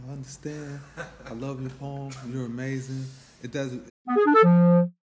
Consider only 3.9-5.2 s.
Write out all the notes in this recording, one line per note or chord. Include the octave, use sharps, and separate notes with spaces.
B3
G#4
D4
A4
F3